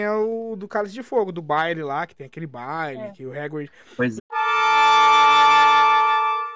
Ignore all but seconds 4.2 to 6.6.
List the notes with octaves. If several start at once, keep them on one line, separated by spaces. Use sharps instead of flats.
A4 A#4 A5 D6